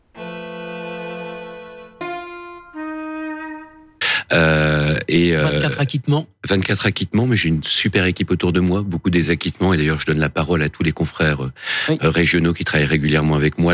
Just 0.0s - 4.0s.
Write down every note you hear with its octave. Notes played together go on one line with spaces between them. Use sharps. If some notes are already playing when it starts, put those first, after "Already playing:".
F3 A3 B4
F4
D#4